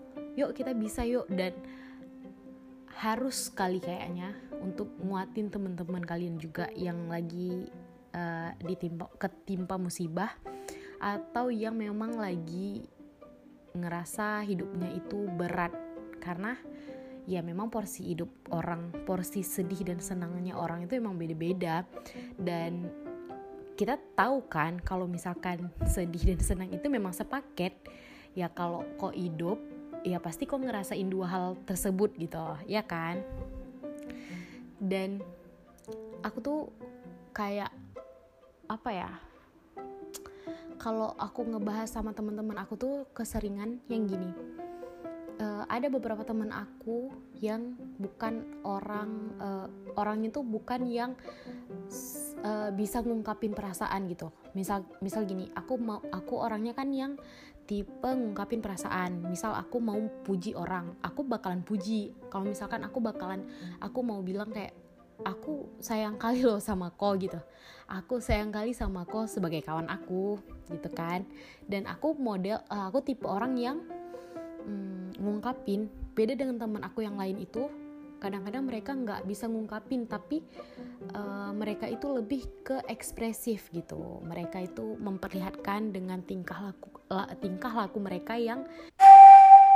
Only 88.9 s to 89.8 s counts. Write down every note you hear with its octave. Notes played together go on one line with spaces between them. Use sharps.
G5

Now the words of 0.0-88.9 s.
yuk kita bisa yuk dan harus kali kayaknya untuk nguatin teman-teman kalian juga yang lagi uh, ditimpa ketimpa musibah atau yang memang lagi ngerasa hidupnya itu berat. Karena ya memang porsi hidup orang porsi sedih dan senangnya orang itu emang beda-beda. Dan kita tahu kan kalau misalkan sedih dan senang itu memang sepaket. Ya kalau kok hidup ya pasti kok ngerasain dua hal tersebut gitu ya kan? Dan aku tuh kayak apa ya? Kalau aku ngebahas sama teman-teman aku tuh keseringan yang gini. Uh, ada beberapa teman aku yang bukan orang uh, orangnya tuh bukan yang uh, bisa ngungkapin perasaan gitu. Misal misal gini aku mau aku orangnya kan yang tipe ngungkapin perasaan. Misal aku mau puji orang aku bakalan puji. Kalau misalkan aku bakalan aku mau bilang kayak aku sayang kali loh sama ko gitu. Aku sayang kali sama ko sebagai kawan aku gitu kan. Dan aku model uh, aku tipe orang yang mm, ngungkapin. Beda dengan teman aku yang lain itu kadang-kadang mereka nggak bisa ngungkapin tapi uh, mereka itu lebih ke ekspresif gitu. Mereka itu memperlihatkan dengan tingkah laku la, tingkah laku mereka yang